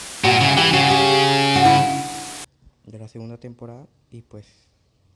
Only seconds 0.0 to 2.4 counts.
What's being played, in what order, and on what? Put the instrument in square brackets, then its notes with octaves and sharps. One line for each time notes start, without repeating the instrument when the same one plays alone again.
[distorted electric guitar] A#2 [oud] F#4
[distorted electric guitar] C#3 [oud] E4
[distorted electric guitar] E3 [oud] G4
[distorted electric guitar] C#3 [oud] F#4
[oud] G4
F#4
E4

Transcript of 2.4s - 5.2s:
de la segunda temporada y pues